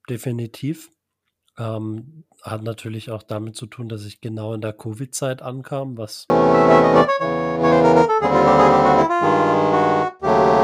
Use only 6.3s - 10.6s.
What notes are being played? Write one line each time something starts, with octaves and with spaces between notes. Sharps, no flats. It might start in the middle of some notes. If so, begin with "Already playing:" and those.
Already playing: E2 C3 E3 A3 C#4
E5
E5
D#5
D5
C#5
E2 C#3 E3 C#5
C#5
C5
A#4
A#4
A4
D#2 D3 G3 C4 G#4
F4
G4
G#4
G4
F#4
E4
F4
G2 D#3 G#3
F#4
D#2 C#3 F#3 A3 G4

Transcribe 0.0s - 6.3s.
definitiv. Ähm, hat natürlich auch damit zu tun, dass ich genau in der Covid-Zeit ankam, was,